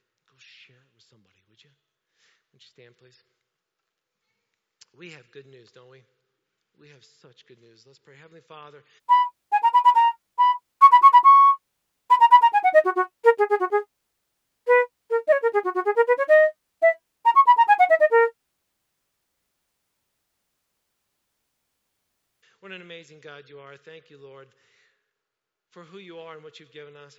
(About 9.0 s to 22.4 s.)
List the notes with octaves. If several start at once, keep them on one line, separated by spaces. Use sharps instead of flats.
B5
G#5
A#5
B5
B5
A#5
B5
C#6
B5
C#6
B5
C#6
B5
A#5
B5
A#5
G#5
F#5
D#5
F#4
F#4
A#4
G#4
G#4
F#4
G#4
B4
A#4
D#5
C#5
A#4
G#4
F#4
F#4
G#4
A#4
B4
C#5
D#5
E5
A#5
C#6
B5
A#5
G#5
F#5
E5
D#5
A#4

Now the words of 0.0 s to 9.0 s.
Go share it with somebody, would you? Would you stand, please? We have good news, don't we? We have such good news. Let's pray. Heavenly Father,